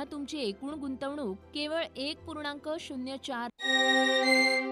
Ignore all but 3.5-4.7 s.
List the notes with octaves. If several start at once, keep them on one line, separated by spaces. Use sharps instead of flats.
C4 G4 A#6
C7